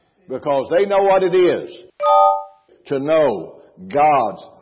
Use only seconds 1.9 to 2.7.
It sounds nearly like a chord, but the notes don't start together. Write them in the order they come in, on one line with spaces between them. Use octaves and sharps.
D5 D#6 A5 G5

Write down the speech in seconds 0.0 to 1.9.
Because they know what it is